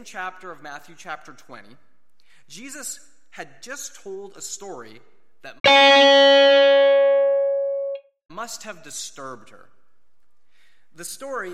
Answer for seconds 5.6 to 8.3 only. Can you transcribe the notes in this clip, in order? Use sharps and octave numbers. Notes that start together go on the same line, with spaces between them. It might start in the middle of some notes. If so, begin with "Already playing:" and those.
C#5 G#5